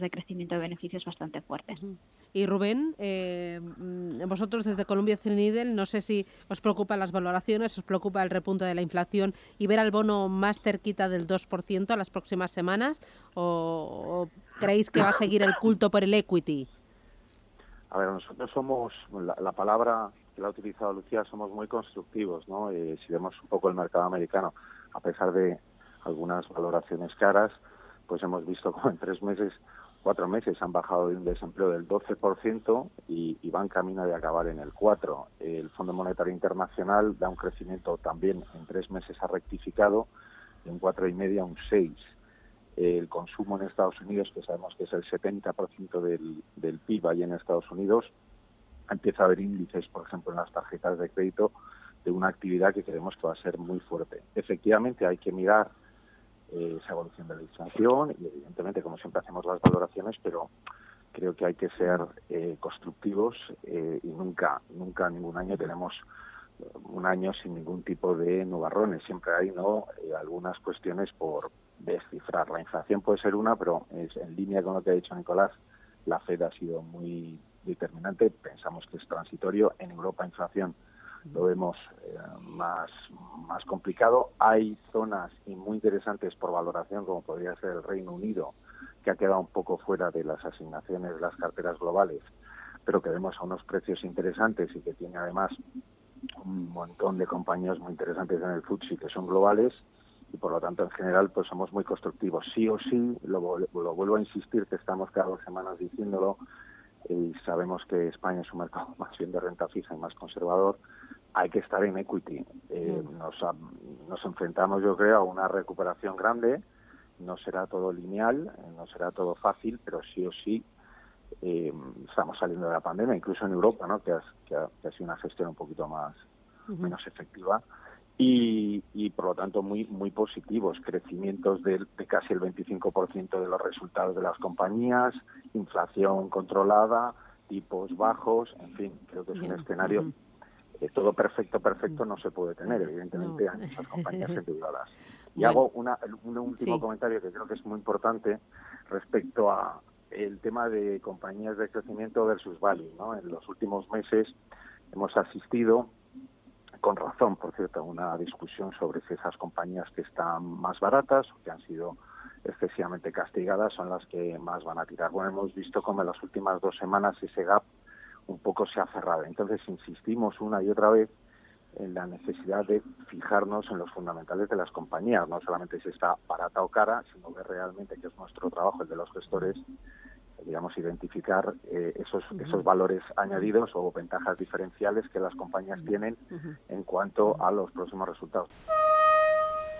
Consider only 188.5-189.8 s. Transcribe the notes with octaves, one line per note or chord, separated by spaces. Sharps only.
D#5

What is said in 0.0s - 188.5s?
de crecimiento de beneficios bastante fuertes. Y Rubén, eh, vosotros desde Columbia Threadneedle, no sé si os preocupan las valoraciones, os preocupa el repunte de la inflación y ver al bono más cerquita del 2% a las próximas semanas, o creéis que va a seguir el culto por el equity? A ver, nosotros somos, la, palabra que la ha utilizado Lucía, somos muy constructivos, ¿no? Eh, si vemos un poco el mercado americano, a pesar de algunas valoraciones caras, pues hemos visto como en tres meses, cuatro meses han bajado de un desempleo del 12% y, y van camino de acabar en el 4%. El Fondo Monetario Internacional da un crecimiento también en tres meses ha rectificado de un 4,5 a un 6% el consumo en Estados Unidos, que sabemos que es el 70% del, del PIB ahí en Estados Unidos, empieza a haber índices, por ejemplo, en las tarjetas de crédito de una actividad que creemos que va a ser muy fuerte. Efectivamente, hay que mirar eh, esa evolución de la inflación y, evidentemente, como siempre hacemos las valoraciones, pero creo que hay que ser eh, constructivos eh, y nunca, nunca, ningún año tenemos un año sin ningún tipo de nubarrones. Siempre hay no algunas cuestiones por, descifrar. La inflación puede ser una, pero es en línea con lo que ha dicho Nicolás, la Fed ha sido muy determinante. Pensamos que es transitorio. En Europa, inflación lo vemos eh, más, más complicado. Hay zonas y muy interesantes por valoración, como podría ser el Reino Unido, que ha quedado un poco fuera de las asignaciones de las carteras globales, pero que vemos a unos precios interesantes y que tiene además un montón de compañías muy interesantes en el FTSE que son globales y por lo tanto en general pues somos muy constructivos. Sí o sí, lo, vuelvo a insistir que estamos cada dos semanas diciéndolo y sabemos que España es un mercado más bien de renta fija y más conservador, hay que estar en equity. Eh, nos, nos enfrentamos yo creo a una recuperación grande, no será todo lineal, eh, no será todo fácil, pero sí o sí eh, estamos saliendo de la pandemia, incluso en Europa, ¿no? que, ha, que ha sido una gestión un poquito más menos efectiva y, por lo tanto muy muy positivos, crecimientos de, casi el 25% de los resultados de las compañías, inflación controlada, tipos bajos, en fin, creo que es un escenario todo perfecto, perfecto no se puede tener, evidentemente hay muchas compañías endeudadas. Y hago una, un último comentario que creo que es muy importante respecto a el tema de compañías de crecimiento versus value. ¿no? En los últimos meses hemos asistido con razón, por cierto, una discusión sobre si esas compañías que están más baratas o que han sido excesivamente castigadas son las que más van a tirar. Bueno, hemos visto como en las últimas dos semanas ese gap un poco se ha cerrado. Entonces insistimos una y otra vez en la necesidad de fijarnos en los fundamentales de las compañías, no solamente si está barata o cara, sino que realmente, que es nuestro trabajo, el de los gestores, digamos, identificar eh, esos, esos valores añadidos o ventajas diferenciales que las compañías tienen en cuanto a los próximos resultados,